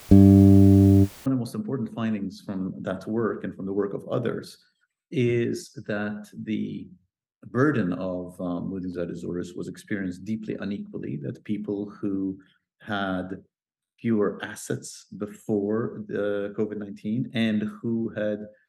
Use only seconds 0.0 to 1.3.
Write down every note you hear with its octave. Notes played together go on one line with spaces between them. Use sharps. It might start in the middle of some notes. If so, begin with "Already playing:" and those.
G2